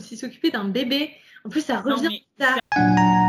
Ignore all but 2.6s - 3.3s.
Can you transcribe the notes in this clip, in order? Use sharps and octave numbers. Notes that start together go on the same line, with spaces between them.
G#5
A#2 F#3 D4 F#5
A#5